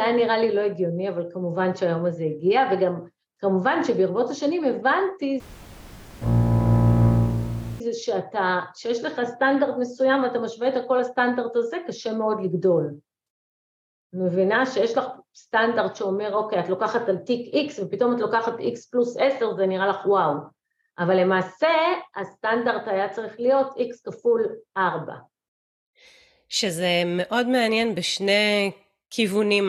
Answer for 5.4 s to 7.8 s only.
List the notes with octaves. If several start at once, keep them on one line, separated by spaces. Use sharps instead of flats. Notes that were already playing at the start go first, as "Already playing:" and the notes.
A#1 A2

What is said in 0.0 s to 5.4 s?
היה נראה לי לא הגיוני, אבל כמובן שהיום הזה הגיע, וגם כמובן שברבות השנים הבנתי